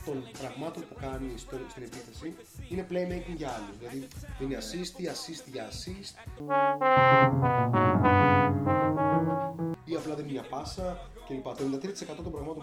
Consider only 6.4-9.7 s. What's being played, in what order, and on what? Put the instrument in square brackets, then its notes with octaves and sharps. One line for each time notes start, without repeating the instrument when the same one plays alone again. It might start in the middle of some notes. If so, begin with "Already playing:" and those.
Already playing: [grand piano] D3
[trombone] C#4
C4
[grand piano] C3
C#3
C3
C3
[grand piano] B2 [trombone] B3
[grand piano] A#2
[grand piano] G#2 [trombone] F#3
[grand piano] G2
F#2
[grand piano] G2 [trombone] B3
[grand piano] C#3
[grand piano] D#3 [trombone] C4
[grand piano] D#3
[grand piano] D#3 [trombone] C#4
[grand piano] E3
[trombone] C#4
[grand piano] E3